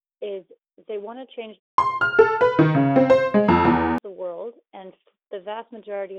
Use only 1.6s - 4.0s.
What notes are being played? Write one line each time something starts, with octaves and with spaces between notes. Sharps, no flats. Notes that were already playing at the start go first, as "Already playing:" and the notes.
C6
F6
A4
B4
D#3
C#3
C4
C5
G#3
F2
E2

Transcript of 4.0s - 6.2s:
the world, and the vast majority